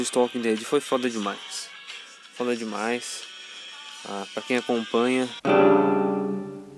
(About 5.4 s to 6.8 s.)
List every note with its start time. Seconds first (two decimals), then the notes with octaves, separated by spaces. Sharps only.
5.45 C#3 G3 D4